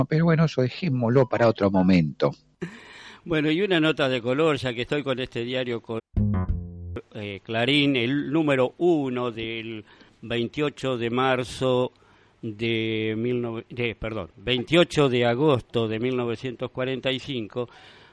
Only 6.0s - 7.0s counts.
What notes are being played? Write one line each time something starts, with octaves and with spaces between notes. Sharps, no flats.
G#2
F#2
F2